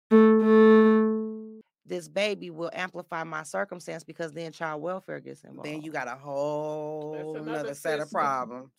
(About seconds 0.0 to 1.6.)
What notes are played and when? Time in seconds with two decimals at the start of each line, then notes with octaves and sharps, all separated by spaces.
0.11 A3
0.42 A3